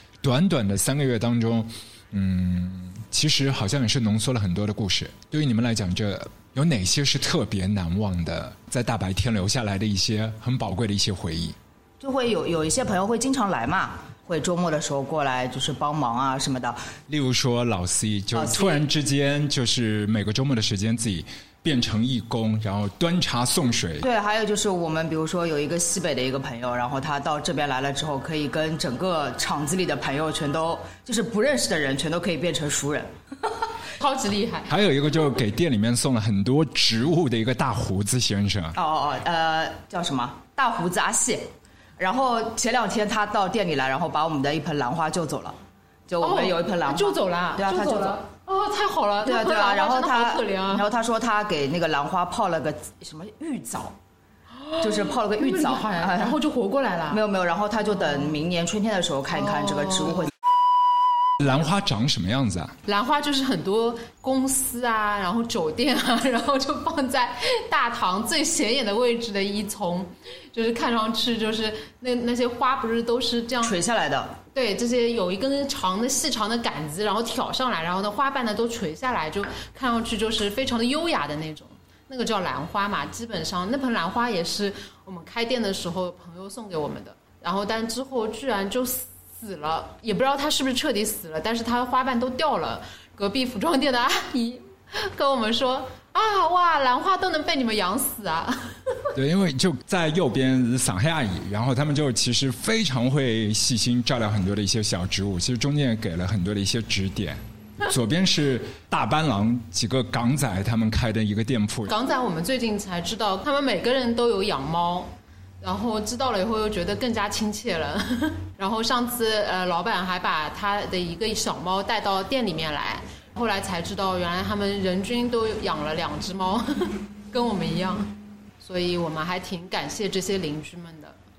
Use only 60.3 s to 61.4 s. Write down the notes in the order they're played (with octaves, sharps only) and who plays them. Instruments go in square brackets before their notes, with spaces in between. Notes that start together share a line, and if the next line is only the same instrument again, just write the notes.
[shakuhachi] B5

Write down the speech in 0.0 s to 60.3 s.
短短的三个月当中，嗯，其实好像也是浓缩了很多的故事。对于你们来讲，这有哪些是特别难忘的，在大白天留下来的一些很宝贵的一些回忆？就会有有一些朋友会经常来嘛。会周末的时候过来就是帮忙啊什么的，例如说老 C 就突然之间就是每个周末的时间自己 变成义工，然后端茶送水。对，还有就是我们比如说有一个西北的一个朋友，然后他到这边来了之后，可以跟整个厂子里的朋友全都就是不认识的人全都可以变成熟人，超级厉害。还有一个就是给店里面送了很多植物的一个大胡子先生。哦哦哦，呃，叫什么？大胡子阿谢。然后前两天他到店里来，然后把我们的一盆兰花救走了。就我们有一盆兰花就走了，对啊，他就走了。哦，太好了，对啊对啊。然后他，可怜啊。然后他说他给那个兰花泡了个什么浴澡。就是泡了个浴澡，然后就活过来了。没有没有，然后他就等明年春天的时候看一看这个植物会。